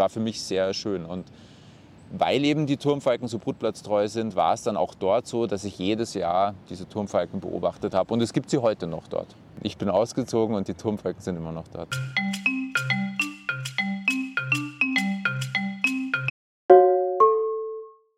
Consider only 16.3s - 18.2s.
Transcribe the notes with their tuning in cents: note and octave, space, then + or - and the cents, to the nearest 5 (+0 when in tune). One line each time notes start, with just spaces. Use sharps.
F#4 +0 C#5 +0 F5 +35
A4 +0 C#6 -40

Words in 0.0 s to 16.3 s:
War für mich sehr schön und weil eben die Turmfalken so brutplatztreu sind, war es dann auch dort so, dass ich jedes Jahr diese Turmfalken beobachtet habe und es gibt sie heute noch dort. Ich bin ausgezogen und die Turmfalken sind immer noch dort.